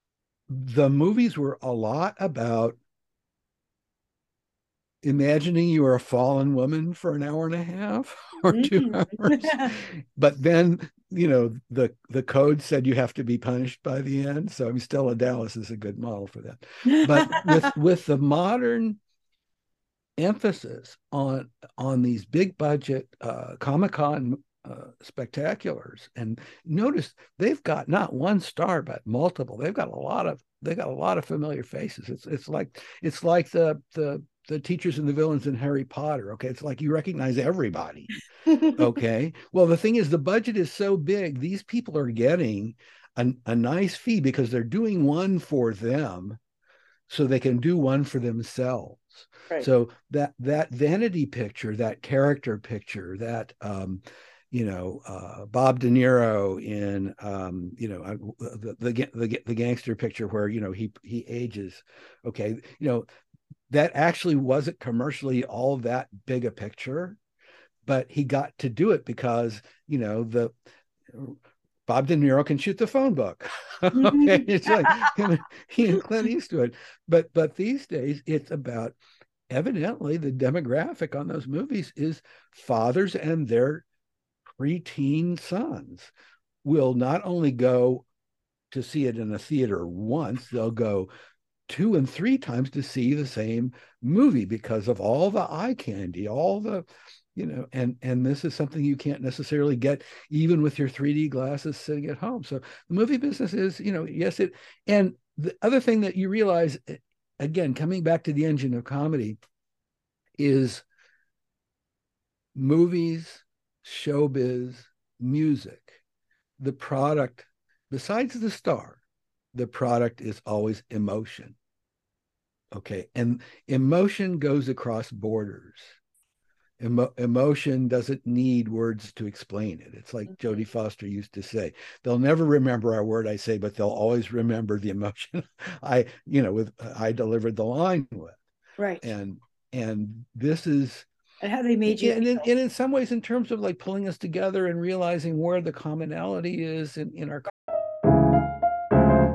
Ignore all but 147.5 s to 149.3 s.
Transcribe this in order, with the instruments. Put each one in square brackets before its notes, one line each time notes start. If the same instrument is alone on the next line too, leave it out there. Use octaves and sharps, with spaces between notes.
[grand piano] E5
D#5
D2 C#3 E3 G#3 E5
F5
F5
D2 C#3 F3 G#3 E5
C5